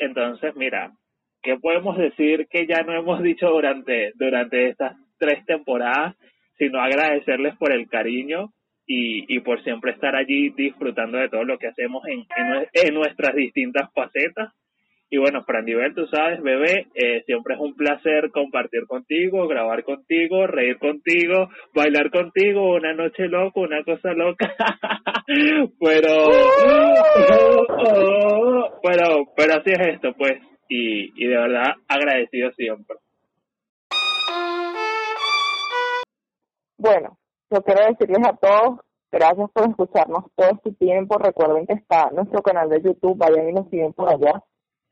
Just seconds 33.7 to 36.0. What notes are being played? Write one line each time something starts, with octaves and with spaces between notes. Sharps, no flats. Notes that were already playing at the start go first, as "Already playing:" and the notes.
D#6
F4
A4
D6
B4